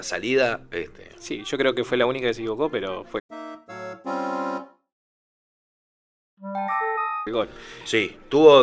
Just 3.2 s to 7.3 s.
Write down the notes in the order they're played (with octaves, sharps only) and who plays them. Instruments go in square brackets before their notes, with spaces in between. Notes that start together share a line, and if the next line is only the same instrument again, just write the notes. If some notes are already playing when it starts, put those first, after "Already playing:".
[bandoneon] A#3 D#4 E5
A2 F#3 C#5 F5 E6
G3 C4 C#4 F4
[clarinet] G3
[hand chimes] G5 A5
[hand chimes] A5 E6 A#6 [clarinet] D6
[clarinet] A4
[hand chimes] G#5 [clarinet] D#6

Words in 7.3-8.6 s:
el gol. sí, tuvo